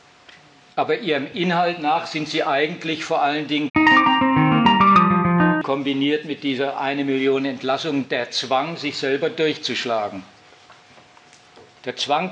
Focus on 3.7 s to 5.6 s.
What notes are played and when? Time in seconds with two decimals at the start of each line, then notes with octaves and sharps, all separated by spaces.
3.76 D#4
3.87 C4 A#5
3.97 D6
4.06 C4 A#5
4.21 C4
4.36 D#3
4.51 A#3
4.65 G3 A#5
4.80 G3 D6
4.96 F3 D#6
5.10 F3
5.25 F3
5.40 D#4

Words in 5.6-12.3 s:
kombiniert mit dieser eine Million Entlassung der Zwang, sich selber durchzuschlagen. Der Zwang